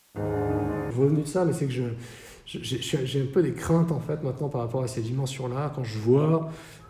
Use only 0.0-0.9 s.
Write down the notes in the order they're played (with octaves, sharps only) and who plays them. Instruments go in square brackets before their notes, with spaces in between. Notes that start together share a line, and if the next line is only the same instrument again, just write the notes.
[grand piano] D#2 [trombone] G#2
[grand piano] D3 G#3 D4
D#2
D3 G#3 D4